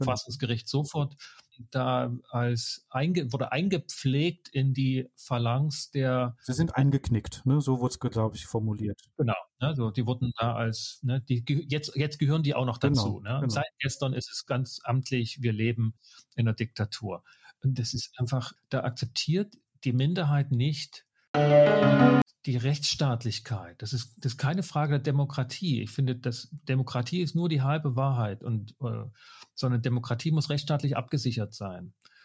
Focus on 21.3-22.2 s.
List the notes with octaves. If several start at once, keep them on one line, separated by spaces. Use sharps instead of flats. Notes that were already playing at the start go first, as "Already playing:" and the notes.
D3
D4
G#3
C#3
B3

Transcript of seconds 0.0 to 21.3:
Verfassungsgericht sofort da als einge, wurde eingepflegt in die Phalanx der. Sie sind eingeknickt, ne? So wurde es, glaube ich, formuliert. Genau. Ne? So, die wurden da als, ne, die jetzt, jetzt gehören die auch noch dazu. Genau, ne? Genau. Seit gestern ist es ganz amtlich, wir leben in der Diktatur. Und das ist einfach, da akzeptiert die Minderheit nicht,